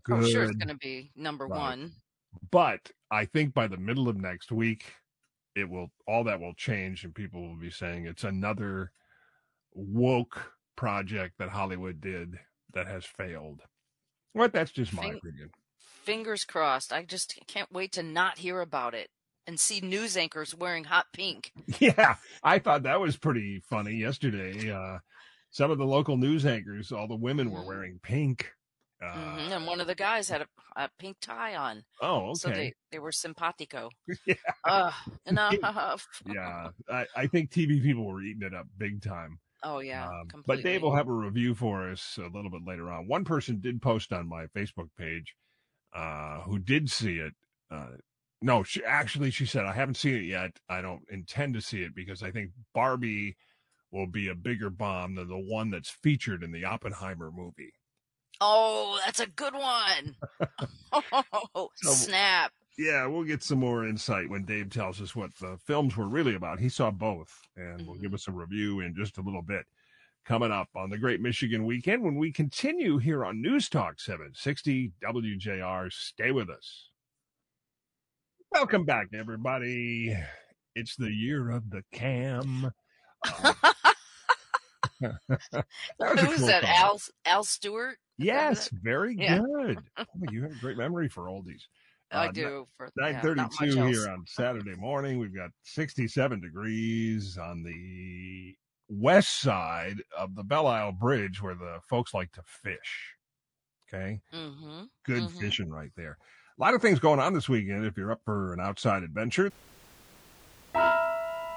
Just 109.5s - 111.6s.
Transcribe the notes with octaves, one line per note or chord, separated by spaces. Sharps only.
E5 A#5 B5 F6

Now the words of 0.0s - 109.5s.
good. I'm sure, it's going to be number one. But I think by the middle of next week, it will all that will change and people will be saying it's another woke project that Hollywood did that has failed. But that's just my Fing- opinion. Fingers crossed. I just can't wait to not hear about it and see news anchors wearing hot pink. Yeah, I thought that was pretty funny yesterday. Uh, some of the local news anchors, all the women were Mhm. wearing pink. Uh, Mhm, And one of the guys had a, a pink tie on. Oh, okay. So they, they were simpatico. Yeah. Ugh, enough. yeah, I, I think TV people were eating it up big time. Oh, yeah. Um, but Dave will have a review for us a little bit later on. One person did post on my Facebook page uh, who did see it. Uh, no, she actually she said I haven't seen it yet. I don't intend to see it because I think Barbie will be a bigger bomb than the one that's featured in the Oppenheimer movie. Oh, that's a good one. Oh, So- snap. Yeah, we'll get some more insight when Dave tells us what the films were really about. He saw both, and will Mhm. give us a review in just a little bit. Coming up on the Great Michigan Weekend when we continue here on News Talk 760 WJR. Stay with us. Welcome back, everybody. It's the year of the cam. Uh, that was a Who's that? Al Al Stewart? Yes, very Yeah. good. Oh, you have a great memory for oldies. I Uh, do. For yeah, Nine thirty-two else. here on Saturday morning. We've got sixty-seven degrees on the west side of the Belle Isle Bridge, where the folks like to fish. Okay, Mm-hmm. good Mhm. fishing right there. A lot of things going on this weekend. If you're up for an outside adventure,